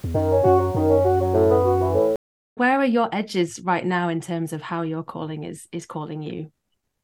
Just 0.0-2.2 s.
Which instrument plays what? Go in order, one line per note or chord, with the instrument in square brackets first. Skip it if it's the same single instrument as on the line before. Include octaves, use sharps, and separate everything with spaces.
[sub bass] E2
[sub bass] F#2 [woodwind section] D#3
[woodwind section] C#4
[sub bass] F#2 [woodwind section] F#4
[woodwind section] F#3
[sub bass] F#2 [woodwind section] D#3
[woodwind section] C#4
F#4
F#3
A2
B3
F#4
E3
A2